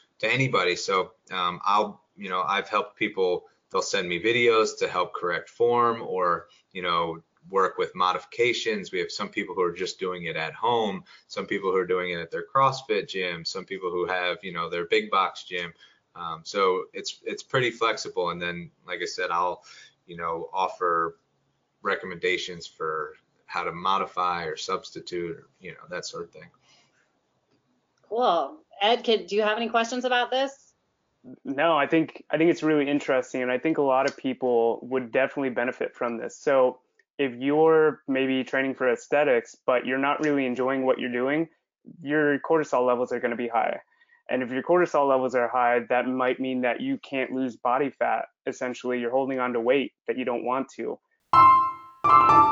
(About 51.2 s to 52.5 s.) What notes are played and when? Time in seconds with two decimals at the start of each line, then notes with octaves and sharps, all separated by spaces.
51.33 C6 E6
52.04 D6
52.09 C6 E6
52.21 E6
52.29 A5 D6